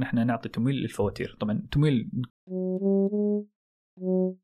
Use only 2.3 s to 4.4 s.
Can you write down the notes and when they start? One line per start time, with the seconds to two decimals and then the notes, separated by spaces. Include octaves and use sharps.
2.50 F#3
2.80 G3
3.10 G#3
4.00 F#3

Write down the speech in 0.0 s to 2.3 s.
نحن نعطي تمويل للفواتير طبعا تمويل